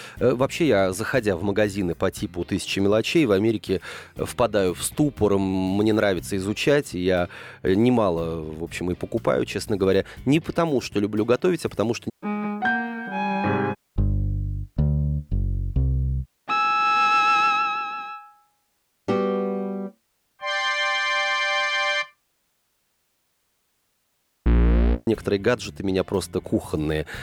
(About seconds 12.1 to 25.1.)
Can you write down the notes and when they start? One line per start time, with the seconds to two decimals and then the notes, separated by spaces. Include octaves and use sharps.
12.23 G#3
12.62 A#3 F#5 G6
13.10 G3 G#5
13.44 G#2 C3
13.98 G1
14.78 D2
15.31 F#1
15.76 C2
16.49 G#5 E6
19.08 G3 B3 F#4 G4
20.42 D5 G5 C6
24.46 A#1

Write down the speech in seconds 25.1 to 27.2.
некоторые гаджеты меня просто кухонные.